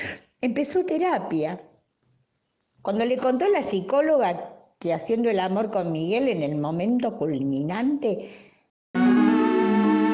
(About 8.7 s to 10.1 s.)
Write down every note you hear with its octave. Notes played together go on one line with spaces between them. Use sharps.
F#3 B3
G#3
G#3 D#4
A3
F#4
G#3
D#4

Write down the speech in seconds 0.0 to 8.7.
Empezó terapia cuando le contó a la psicóloga que haciendo el amor con Miguel en el momento culminante